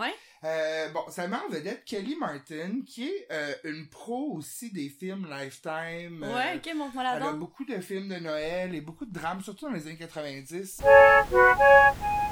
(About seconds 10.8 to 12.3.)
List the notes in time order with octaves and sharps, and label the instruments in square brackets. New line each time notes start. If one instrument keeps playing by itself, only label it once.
[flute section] A4 C#5 G#5
F#4 B4
C#5 G#5
G#5